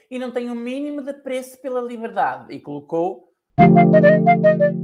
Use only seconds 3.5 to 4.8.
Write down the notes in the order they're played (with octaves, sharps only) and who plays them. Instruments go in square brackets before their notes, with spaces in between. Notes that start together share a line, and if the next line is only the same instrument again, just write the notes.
[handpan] D3 F3 A3 D4 G4 [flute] F5
[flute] F5
D#5
D5
D#5
F5
D#5
D5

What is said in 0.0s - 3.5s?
e não tem o um mínimo de preço pela liberdade. E colocou